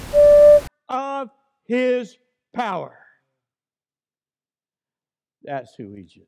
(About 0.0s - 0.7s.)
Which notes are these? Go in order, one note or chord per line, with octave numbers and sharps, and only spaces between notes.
D5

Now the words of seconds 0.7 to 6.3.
of his power. That's who